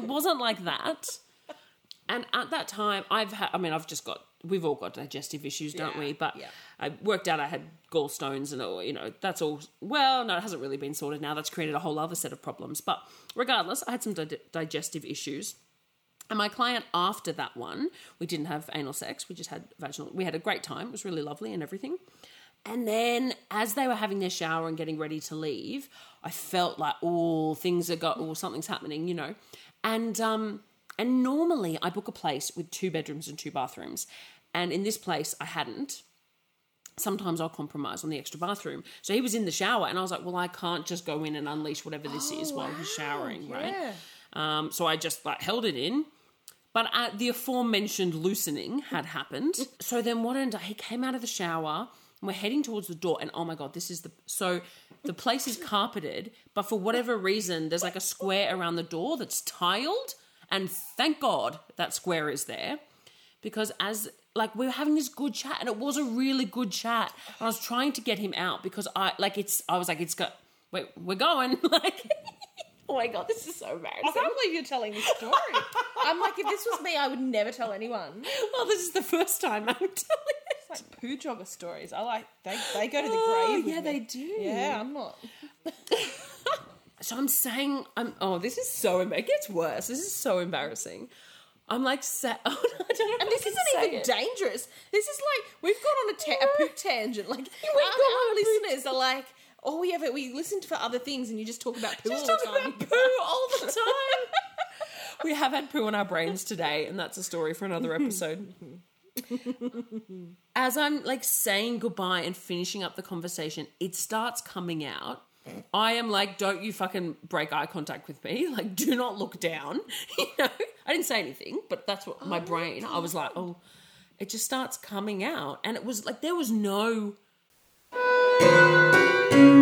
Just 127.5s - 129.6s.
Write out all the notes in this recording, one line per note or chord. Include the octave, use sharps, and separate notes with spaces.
B4
D#3 F3 C5
F#4 G4
C#3 C#4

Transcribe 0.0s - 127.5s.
wasn't like that. And at that time, I've had, I mean, I've just got, we've all got digestive issues, don't Yeah, we? But yeah. I worked out I had gallstones and, all, you know, that's all, well, no, it hasn't really been sorted now. That's created a whole other set of problems. But regardless, I had some di- digestive issues. And my client after that one, we didn't have anal sex. We just had vaginal. We had a great time. It was really lovely and everything. And then as they were having their shower and getting ready to leave, I felt like, oh, things are got, oh, something's happening, you know. And um, and normally I book a place with two bedrooms and two bathrooms, and in this place I hadn't. Sometimes I'll compromise on the extra bathroom. So he was in the shower, and I was like, well, I can't just go in and unleash whatever this is while he's showering, yeah. right? Um, so I just like held it in. But uh, the aforementioned loosening had happened. So then what ended up, he came out of the shower and we're heading towards the door. And oh my God, this is the. So the place is carpeted, but for whatever reason, there's like a square around the door that's tiled. And thank God that square is there. Because as like we were having this good chat and it was a really good chat. And I was trying to get him out because I like it's I was like, it's got wait, we're going. like Oh my god, this is so embarrassing. I can't believe you're telling this story. I'm like, if this was me, I would never tell anyone. Well, this is the first time I'm telling it. It's like poo jogger stories. I like they they go to the Oh, grave. with yeah, me. they do. Yeah, I'm not. So I'm saying, I'm. Oh, this is so. It gets worse. This is so embarrassing. I'm like, sa- oh, no, I don't know. And this isn't even dangerous. This is like we've gone on a, ta- a poop tangent. Like our, our listeners are like, oh, we have it. We listened for other things, and you just talk about poo Just all the talk time. about poo all the time. we have had poo in our brains today, and that's a story for another episode. As I'm like saying goodbye and finishing up the conversation, it starts coming out. I am like, don't you fucking break eye contact with me. Like, do not look down. You know, I didn't say anything, but that's what my brain, I was like, oh, it just starts coming out. And it was like, there was no,